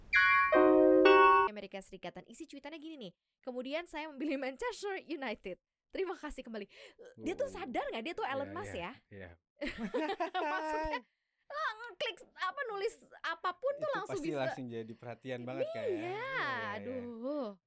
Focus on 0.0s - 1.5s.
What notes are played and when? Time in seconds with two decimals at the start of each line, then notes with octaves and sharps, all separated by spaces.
0.13 C#6 F#6 G#6 A#6 C7 D7
0.52 D#4 F#4 C5 D#5
1.05 G4 A#5 C#6 F#6 E7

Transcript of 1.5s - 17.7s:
di Amerika Serikat. Dan isi cuitannya gini nih. Kemudian saya membeli Manchester United. Terima kasih kembali. Dia tuh sadar nggak dia tuh Elon Iya, Musk iya, ya? iya. Maksudnya klik apa nulis apa pun tuh Itu langsung pasti bisa. langsung jadi perhatian banget kayak Iya, aduh.